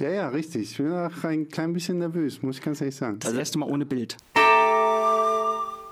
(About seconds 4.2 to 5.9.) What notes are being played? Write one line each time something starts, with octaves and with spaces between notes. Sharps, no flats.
A3 G4 A4 G5 A#5 D6